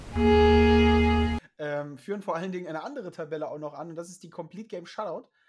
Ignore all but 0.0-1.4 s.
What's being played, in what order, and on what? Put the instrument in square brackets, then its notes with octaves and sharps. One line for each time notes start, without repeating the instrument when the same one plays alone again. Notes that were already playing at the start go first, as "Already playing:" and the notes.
[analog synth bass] D#2 [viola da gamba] A#3 G#4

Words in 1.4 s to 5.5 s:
ähm, führen vor allen Dingen eine andere Tabelle auch noch an und das ist die Complete Game Shutout.